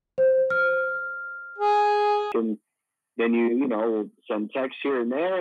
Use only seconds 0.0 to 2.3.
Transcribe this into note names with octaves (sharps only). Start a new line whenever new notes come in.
C5
F6
G#4